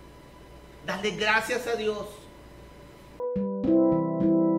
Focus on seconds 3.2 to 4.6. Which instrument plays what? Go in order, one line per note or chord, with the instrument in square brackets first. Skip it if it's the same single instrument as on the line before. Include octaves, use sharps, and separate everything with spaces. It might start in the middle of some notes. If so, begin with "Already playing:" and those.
Already playing: [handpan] B4
G3
C4 E4
E3
G3 C4 E4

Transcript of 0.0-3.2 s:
Dale gracias a Dios